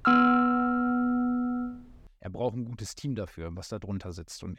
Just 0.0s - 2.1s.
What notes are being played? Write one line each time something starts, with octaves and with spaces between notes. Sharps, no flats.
B3 E6 F6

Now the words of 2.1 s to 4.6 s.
Er braucht ein gutes Team dafür, was da drunter sitzt und